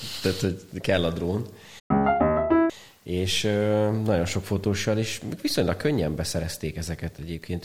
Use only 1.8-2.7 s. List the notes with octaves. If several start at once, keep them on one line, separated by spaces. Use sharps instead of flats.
C#2
F5
D#2
E5
E4